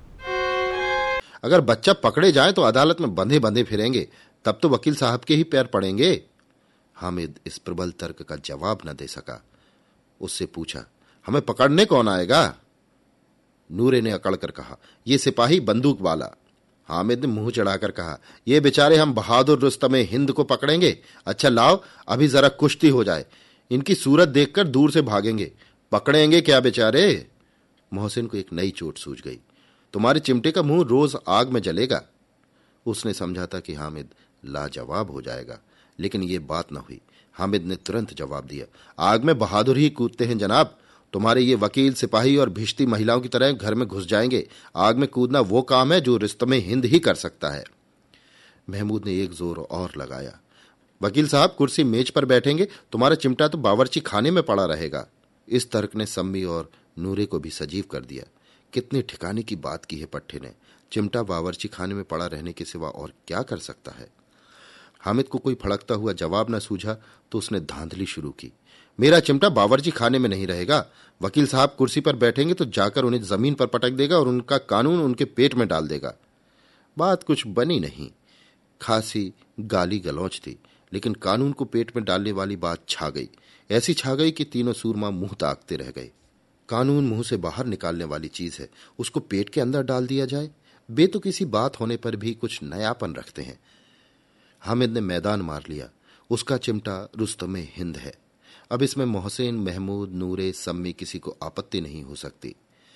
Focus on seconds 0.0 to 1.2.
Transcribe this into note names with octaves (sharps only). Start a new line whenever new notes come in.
F#4 C5
C5 G#5